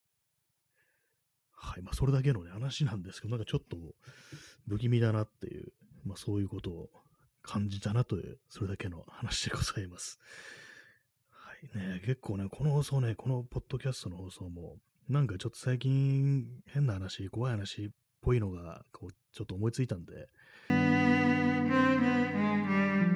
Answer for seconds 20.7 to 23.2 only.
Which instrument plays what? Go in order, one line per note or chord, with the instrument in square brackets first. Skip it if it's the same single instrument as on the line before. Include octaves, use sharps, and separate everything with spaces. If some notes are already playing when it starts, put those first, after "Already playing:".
Already playing: [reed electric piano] G2 D#3 G3 D4 [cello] B3
[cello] C4
B3
G#3
G3
[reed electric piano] F3